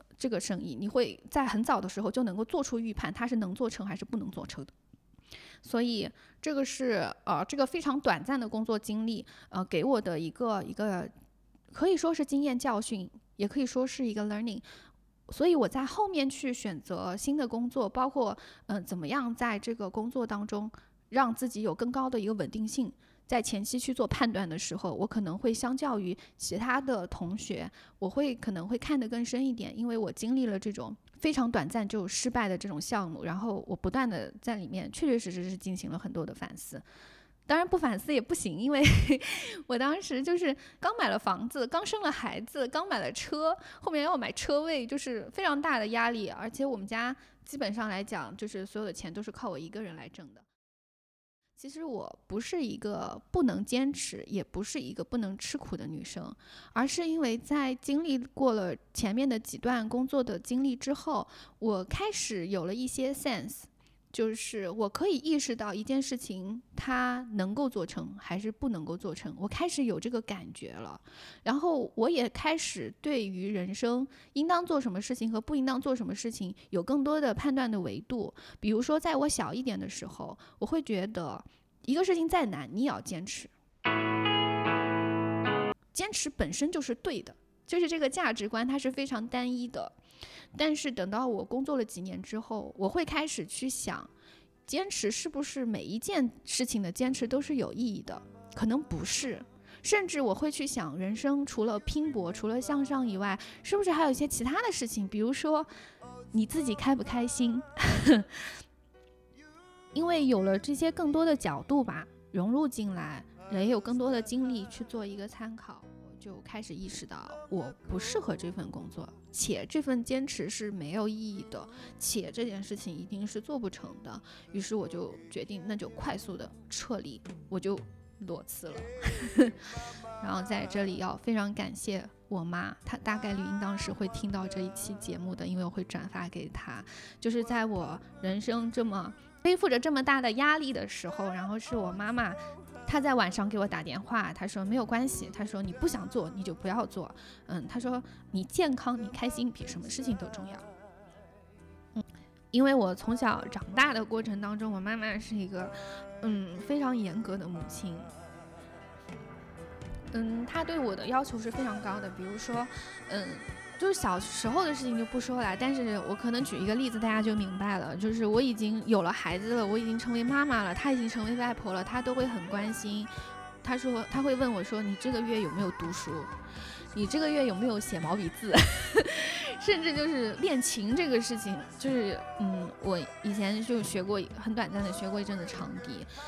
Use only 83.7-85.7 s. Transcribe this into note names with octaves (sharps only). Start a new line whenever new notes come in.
A2 E3 B3 F#4
G#4
A2 E3 B3
C#3 G#3 B3